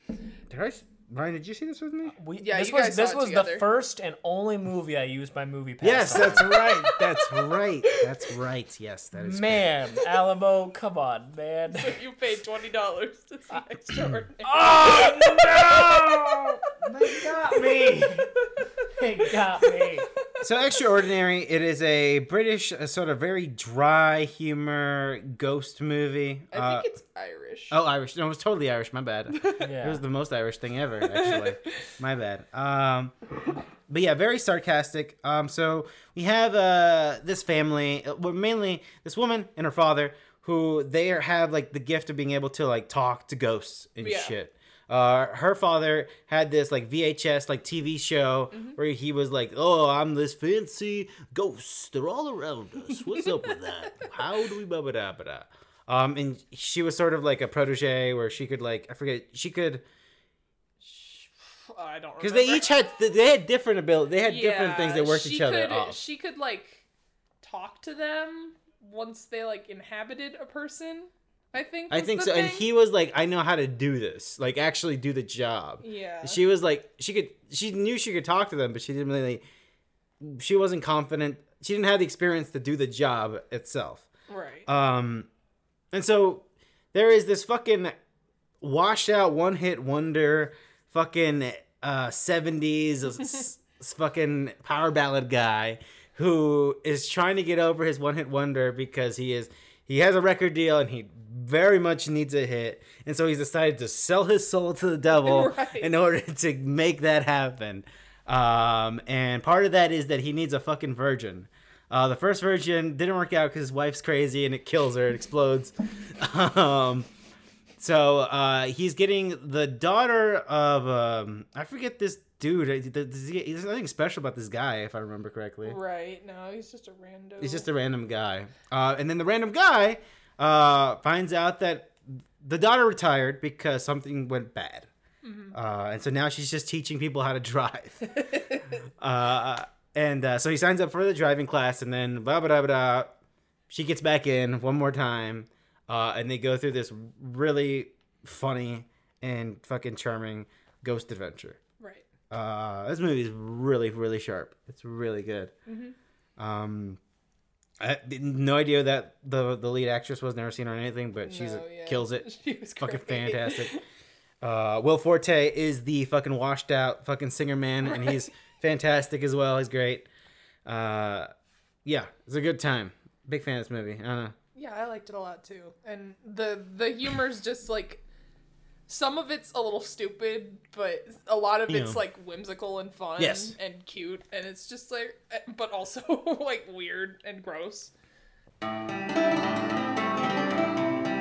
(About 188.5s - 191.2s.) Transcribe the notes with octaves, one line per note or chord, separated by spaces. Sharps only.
A2
G3
D4
G3 E4
E4
D4
A2
D4
A2
C4
G3 A3
C4
G3
C4
D4
A2
E4
C3
G3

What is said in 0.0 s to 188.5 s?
Did I? s- Ryan, did you see this with me? Uh, we, Yeah, this you was guys this it was the first and only movie I used my movie pass. Yes, on. that's right. That's right. That's right. Yes, that is. man, Alamo, come on, man. you paid twenty dollars to see Extraordinary. oh no! They got me. They got me. So extraordinary. It is a British, uh, sort of very dry humor ghost movie. I Uh, think it's Irish. Oh, Irish. No, it was totally Irish. My bad. Yeah. It was the most Irish thing ever, actually. My bad. Um, but yeah, very sarcastic. Um, so we have uh, this family, uh, well, mainly this woman and her father, who they are, have like the gift of being able to like talk to ghosts and Yeah. shit. Uh, her father had this like VHS like TV show where he was like, "Oh, I'm this fancy ghost. They're all around us. What's up with that? How do we blah blah blah blah?" Um, and she was sort of like a protege where she could like I forget she could I don't because they each had they had different ability they had different things that worked each other could, off. She could like talk to them once they like inhabited a person. I think. I think so, and he was like, "I know how to do this, like actually do the job." Yeah. She was like, she could, she knew she could talk to them, but she didn't really, she wasn't confident. She didn't have the experience to do the job itself. Right. Um, and so there is this fucking washed out one hit wonder, fucking uh, 70s s- s- fucking power ballad guy who is trying to get over his one hit wonder because he is he has a record deal and he very much needs a hit and so he's decided to sell his soul to the devil Right. in order to make that happen um, and part of that is that he needs a fucking virgin uh, the first virgin didn't work out because his wife's crazy and it kills her. It explodes. um, so uh, he's getting the daughter of um, I forget this dude. There's there's nothing special about this guy, if I remember correctly. right. No, he's just a random. He's just a random guy. Uh, and then the random guy uh, finds out that the daughter retired because something went bad. Uh, and so now she's just teaching people how to drive. uh, and uh, so he signs up for the driving class, and then blah blah blah blah. She gets back in one more time, uh, and they go through this really funny and fucking charming ghost adventure. Right. Uh, this movie is really, really sharp. It's really good. Um, I no idea that the the lead actress was never seen on anything, but she's No, yeah. kills it. She was fucking great. fantastic. Uh, Will Forte is the fucking washed out fucking singer man, and he's fantastic as well. He's great. Uh, yeah, it's a good time. Big fan of this movie. I don't know. Yeah, I liked it a lot too. And the the humor's just like some of it's a little stupid, but a lot of it's Yeah. like whimsical and fun Yes. and cute and it's just like eh, but also like weird and gross.